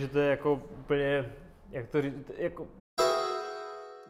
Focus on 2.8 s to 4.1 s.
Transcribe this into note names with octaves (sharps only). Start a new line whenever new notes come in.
F#4 G#4 B4 E5 F5 G5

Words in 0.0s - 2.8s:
že to je jako úplně jak to říct, jako